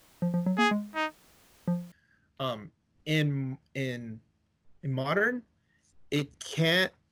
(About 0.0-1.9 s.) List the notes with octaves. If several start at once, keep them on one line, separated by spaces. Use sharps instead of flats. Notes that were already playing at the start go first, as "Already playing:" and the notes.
F3
F3
F#3
A#3 G#4
G#3
D#4
F3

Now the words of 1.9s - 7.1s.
Um in in in modern, it can't